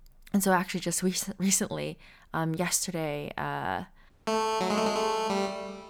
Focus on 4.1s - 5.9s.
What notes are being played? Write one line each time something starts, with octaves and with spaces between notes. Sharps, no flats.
A3
F#3
G#3
A3
G#3
A3
G3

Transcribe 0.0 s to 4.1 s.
and so actually just rec- recently, um, yesterday, uh,